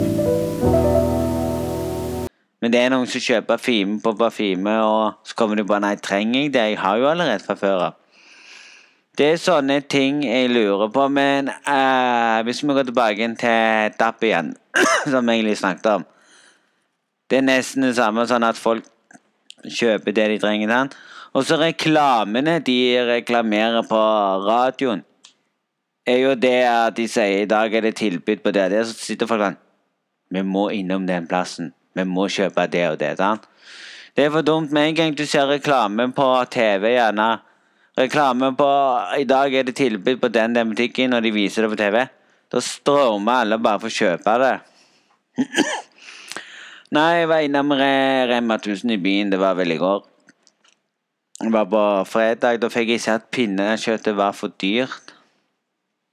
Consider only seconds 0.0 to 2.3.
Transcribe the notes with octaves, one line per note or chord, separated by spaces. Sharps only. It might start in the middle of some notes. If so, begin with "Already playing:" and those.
Already playing: A1 G2 E3 D5
D5
B4
E2 B2 B3
E5
D5
E5